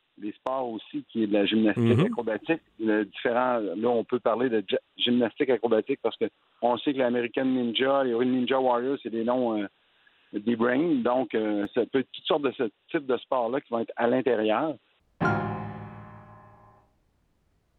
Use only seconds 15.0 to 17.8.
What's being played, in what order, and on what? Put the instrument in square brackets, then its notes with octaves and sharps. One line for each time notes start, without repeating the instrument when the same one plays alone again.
[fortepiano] A1 D2 G#2 F4 F#4 F6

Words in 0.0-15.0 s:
des sports aussi qui est de la gymnastique mm-hmm. acrobatique. Le différent, là, on peut parler de gymnastique acrobatique parce que on sait que l'American Ninja, les Ninja Warriors, c'est des noms euh, des brains. Donc, ça peut être toutes sortes de ce type de sport-là qui vont être à l'intérieur.